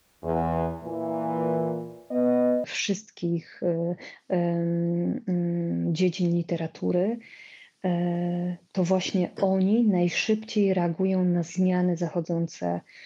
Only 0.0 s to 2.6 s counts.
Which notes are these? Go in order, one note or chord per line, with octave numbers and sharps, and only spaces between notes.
E2
A#2 E3
B3 D#5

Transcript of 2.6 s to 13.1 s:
wszystkich e, mm, dziedzin literatury to właśnie oni najszybciej reagują na zmiany zachodzące E,